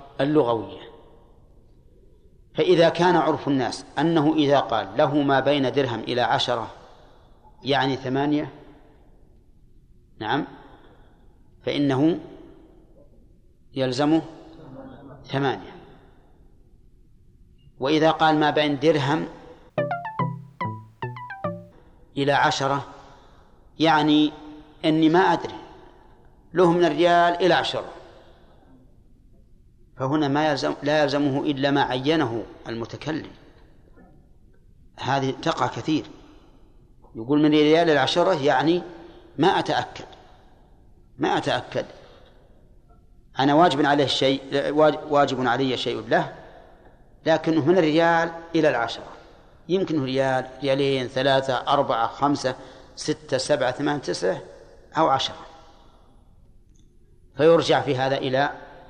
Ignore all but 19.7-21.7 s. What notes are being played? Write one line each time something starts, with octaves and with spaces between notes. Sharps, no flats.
C3 E3 D5
F5
A5
C3 E3 B5
A2 F3 B5
B2 A5
B5
G5
A2 F3 D5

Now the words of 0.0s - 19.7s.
اللغوية. فإذا كان عرف الناس أنه إذا قال له ما بين درهم إلى عشرة يعني ثمانية نعم فإنه يلزمه ثمانية. وإذا قال ما بين درهم